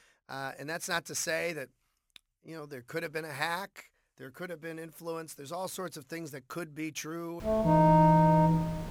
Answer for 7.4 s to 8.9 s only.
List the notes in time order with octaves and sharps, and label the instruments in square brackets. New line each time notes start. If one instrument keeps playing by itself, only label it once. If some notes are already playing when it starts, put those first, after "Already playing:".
[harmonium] A3
[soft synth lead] E3 [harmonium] D#4